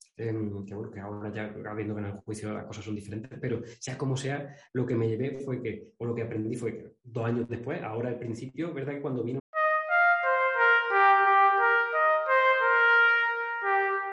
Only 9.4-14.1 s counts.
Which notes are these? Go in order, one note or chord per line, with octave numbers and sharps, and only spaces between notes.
D#5
F5
C5
A#4
G4
G4
A#4
D#5
C5
A#4
G4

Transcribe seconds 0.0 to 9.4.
em, que bueno, que ahora ya habiendo ganado el juicio las cosas son diferentes, pero sea como sea, lo que me llevé fue que, o lo que aprendí fue que dos años después, ahora al principio, ¿verdad? Que cuando vino